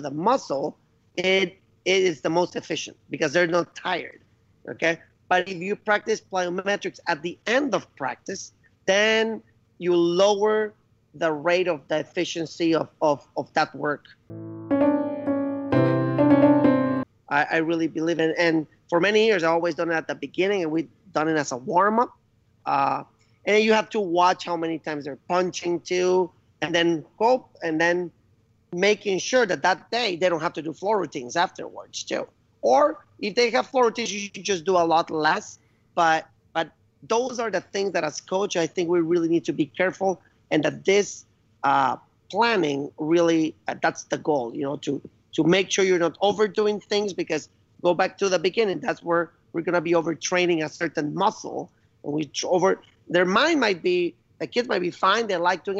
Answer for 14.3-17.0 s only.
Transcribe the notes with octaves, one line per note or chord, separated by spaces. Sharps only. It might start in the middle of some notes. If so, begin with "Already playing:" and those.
Already playing: A2 E3
C#4
D4
C#4
C3 E3 C4
D4
C#4
D4
C4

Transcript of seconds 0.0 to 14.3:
the muscle, it, it is the most efficient because they're not tired. Okay. But if you practice plyometrics at the end of practice, then you lower the rate of the efficiency of, of, of that work.